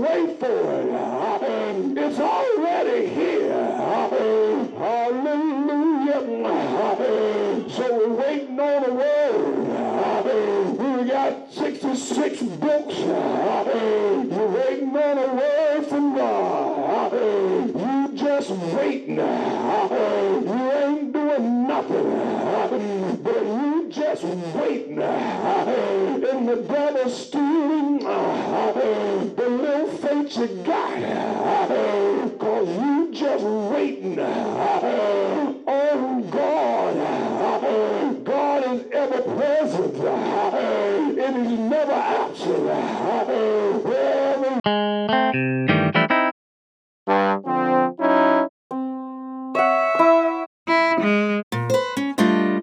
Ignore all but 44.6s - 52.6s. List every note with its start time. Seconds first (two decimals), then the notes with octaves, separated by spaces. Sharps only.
44.66 G#3
45.09 A3 C4
45.34 C3
45.68 G2 D#3 E3 G3 A3
45.94 E3 F3 G3 A3 D4 E4
46.10 C4 D#4 E4
47.08 G2
47.45 D3 F3 C4
48.00 F#3 C#4 D#4 E4
48.71 C4
49.55 C#5 E5 F#5
49.95 E4 E6
50.68 E4
51.00 G#3
51.52 A#2
51.70 B4 C5
51.97 C#4
52.18 G3 A3 D4 F4 D#5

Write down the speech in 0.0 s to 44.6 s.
wait for it? It's already here. Hallelujah. So we're waiting on the word. Got 66 books. You ain't waiting on a word from God. You just waiting. You ain't doing nothing. But you just waiting. And the devil's stealing the little faith you got. Cause you just waiting on oh, God. Is present. It is never absent. Wherever